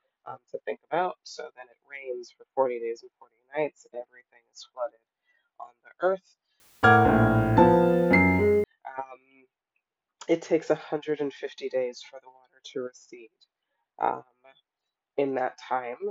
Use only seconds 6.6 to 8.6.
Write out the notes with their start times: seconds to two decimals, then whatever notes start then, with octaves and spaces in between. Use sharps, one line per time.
6.83 A2 A#4 F#5 D6 F6 G#6
7.05 A#1 A2
7.57 F3 B3 A5
8.11 F#2 C7
8.39 G#3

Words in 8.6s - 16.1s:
Um, it takes 150 days for the water to recede um, in that time.